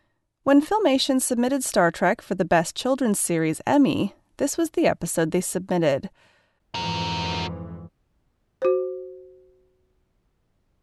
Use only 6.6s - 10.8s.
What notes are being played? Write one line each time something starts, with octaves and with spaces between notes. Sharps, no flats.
F2 G#2 E3 F#4 A#4
F#4 C5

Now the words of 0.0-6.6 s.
When Filmation submitted Star Trek for the Best Children's Series Emmy, this was the episode they submitted.